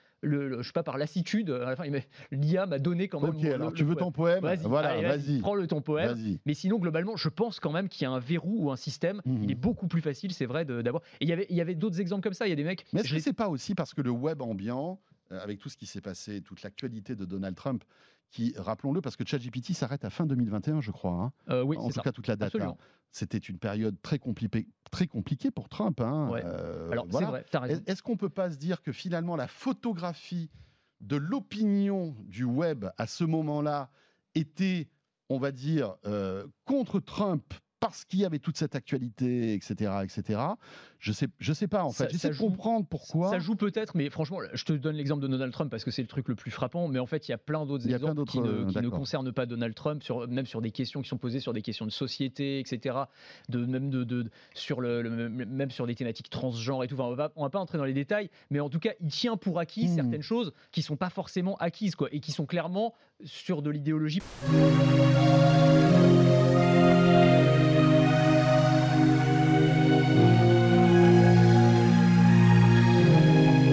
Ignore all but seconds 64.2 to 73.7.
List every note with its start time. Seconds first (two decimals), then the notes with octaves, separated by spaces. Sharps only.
64.40 C3 D#3 C#5
65.11 F5
65.47 C#5
65.83 C3 F3 D#5
66.54 F5
67.25 C3 D#3 D#5
67.97 F#5
68.68 C3 D#3
70.11 A#2 F3
70.82 G#5
71.53 A#2 F3 G#5
72.25 A#5
72.96 C3 D#3 G#5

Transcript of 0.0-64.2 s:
le, je sais pas, par lassitude, à la fin, l'IA m'a donné quand même. Ok, alors tu veux ton poème Voilà, vas-y. prends le ton poème. Mais sinon, globalement, je pense quand même qu'il y a un verrou ou un système. Mhm. Il est beaucoup plus facile, c'est vrai, d'avoir. Et y il y avait d'autres exemples comme ça. Il y a des mecs. Mais est-ce que c'est pas aussi parce que le web ambiant, avec tout ce qui s'est passé, toute l'actualité de Donald Trump, qui, rappelons-le, parce que ChatGPT s'arrête à fin 2021, je crois. Hein. Euh, oui, en tout cas, toute la data. C'était une période très compliquée, très compliquée pour Trump. Hein. Euh, Alors, c'est vrai. Est-ce qu'on peut pas se dire que finalement, la photographie de l'opinion du web à ce moment-là était, on va dire, contre Trump parce qu'il y avait toute cette actualité, etc., etc. Je sais, je sais pas en fait. J'essaie de comprendre pourquoi. Ça joue peut-être, mais franchement, je te donne l'exemple de Donald Trump parce que c'est le truc le plus frappant. Mais en fait, il y a plein d'autres exemples qui, ne, qui ne, concernent pas Donald Trump, sur, même sur des questions qui sont posées sur des questions de société, etc. De même de, de sur le, même sur des thématiques transgenres et tout. Enfin, on va, on va pas entrer dans les détails, mais en tout cas, il tient pour acquis hmm. certaines choses qui sont pas forcément acquises, quoi, et qui sont clairement sur de l'idéologie